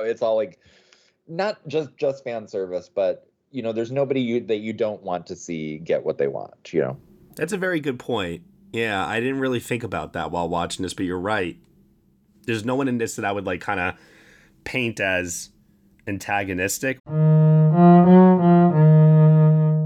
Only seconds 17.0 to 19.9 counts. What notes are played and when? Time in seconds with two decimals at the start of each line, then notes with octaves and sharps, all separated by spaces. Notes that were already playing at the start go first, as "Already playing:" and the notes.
17.09 D#3
17.74 F3
18.07 F#3
18.40 F3
18.73 D#3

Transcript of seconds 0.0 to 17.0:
it's all like not just just fan service, but you know, there's nobody you, that you don't want to see get what they want, you know. That's a very good point. Yeah, I didn't really think about that while watching this, but you're right. There's no one in this that I would like kind of paint as antagonistic.